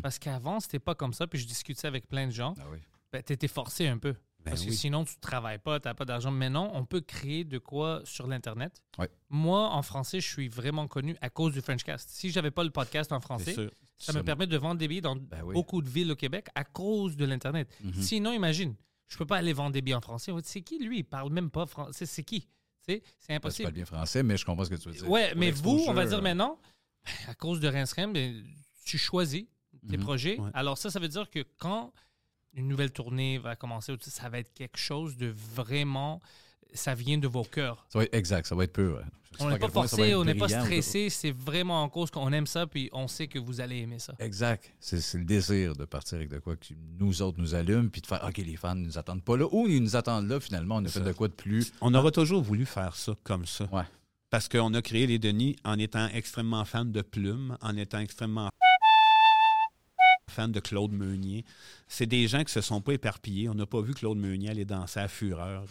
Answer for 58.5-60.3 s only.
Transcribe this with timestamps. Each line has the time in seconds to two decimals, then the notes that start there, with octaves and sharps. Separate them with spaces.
58.61 F#5
58.82 A5
59.99 F#5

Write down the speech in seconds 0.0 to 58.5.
Parce qu'avant, c'était pas comme ça. Puis je discutais avec plein de gens. Ah oui. Ben, tu étais forcé un peu. Ben Parce que oui. sinon, tu travailles pas, tu n'as pas d'argent. Maintenant, on peut créer de quoi sur l'Internet. Ouais. Moi, en français, je suis vraiment connu à cause du Frenchcast. Si j'avais pas le podcast en français, sûr. ça me permet de vendre des billets dans Ben oui. beaucoup de villes au Québec à cause de l'Internet. Sinon, imagine, je peux pas aller vendre des billets en français. C'est qui lui? Il parle même pas français. C'est qui? C'est Parce que je impossible. parle bien français, mais je comprends ce que tu veux dire. Ouais, Pour mais vous, on va dire maintenant, à cause de Rince ben, tu choisis tes projets. Ouais. Alors ça, ça veut dire que quand une nouvelle tournée va commencer, ça va être quelque chose de vraiment, ça vient de vos cœurs. Ça va être exact, ça va être peu. sais On n'est pas forcé, on n'est pas stressé, c'est vraiment en cause qu'on aime ça, puis on sait que vous allez aimer ça. Exact. C'est le désir de partir avec de quoi qui nous autres nous allume, puis de faire OK, les fans ne nous attendent pas là, ou ils nous attendent là, finalement, on a fait de quoi de plus. On aura toujours voulu faire ça comme ça. Ouais. Parce qu'on a créé les Denis en étant extrêmement fan de Plume, en étant extrêmement